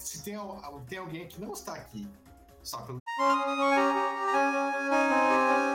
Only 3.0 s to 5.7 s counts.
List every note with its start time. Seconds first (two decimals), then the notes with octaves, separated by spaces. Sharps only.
3.07 A#5
3.19 C#4 C6
3.29 F6
3.33 C#4 D#6
3.47 D#6
3.57 C#4 C#6
3.71 G#5
3.77 G4 A#5
3.95 G4
4.15 G4
4.27 A#5
4.33 C#4 G#5
4.53 C#4
4.72 C#4
4.91 D#4 G#5
5.10 C4
5.30 G4
5.48 C#4